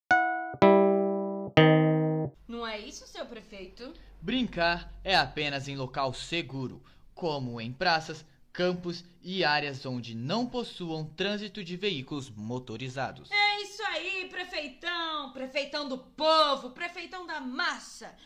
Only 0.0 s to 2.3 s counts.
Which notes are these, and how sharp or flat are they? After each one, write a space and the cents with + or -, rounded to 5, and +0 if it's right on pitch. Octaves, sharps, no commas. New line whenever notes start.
E4 +0 F#5 -20
G3 +0 E4 -10
D#3 +15 C4 -25 D#5 +0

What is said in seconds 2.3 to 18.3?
Não é isso, seu prefeito? Brincar é apenas em local seguro, como em praças, campos e áreas onde não possuam trânsito de veículos motorizados. É isso aí, prefeitão! Prefeitão do povo, prefeitão da massa!